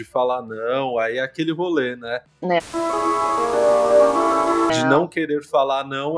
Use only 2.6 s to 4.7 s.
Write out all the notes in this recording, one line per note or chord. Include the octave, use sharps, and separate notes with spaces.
E4
G#4 C#5
E4
G#4 C#5
A#3
D4 G4
A#3
D4 G4
C#4
E4 A4
C#4
E4 A4